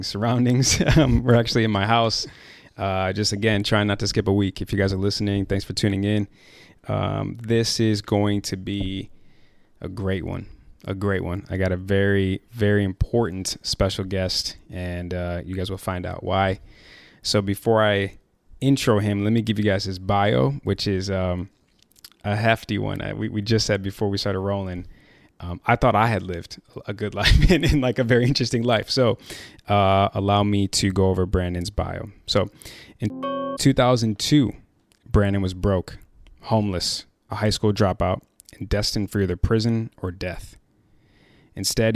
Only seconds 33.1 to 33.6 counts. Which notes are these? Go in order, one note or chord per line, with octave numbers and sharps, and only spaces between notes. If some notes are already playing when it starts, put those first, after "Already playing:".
Already playing: C3 F3 C4
C#5 C#6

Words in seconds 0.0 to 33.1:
surroundings. um, we're actually in my house. Uh, just again, trying not to skip a week. If you guys are listening, thanks for tuning in. Um, this is going to be a great one. A great one. I got a very, very important special guest, and uh, you guys will find out why. So before I intro him, let me give you guys his bio, which is um, a hefty one. I, we, we just said before we started rolling, um, I thought I had lived a good life and, and like a very interesting life. So uh, allow me to go over Brandon's bio. So in